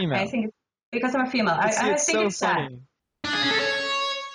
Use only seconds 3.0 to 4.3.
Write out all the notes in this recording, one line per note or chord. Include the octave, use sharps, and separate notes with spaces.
D4
G#4
C#4
A4
C#5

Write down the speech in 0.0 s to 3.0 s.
female. I think it's because I'm a female. I, See, I it's think so it's sad. funny.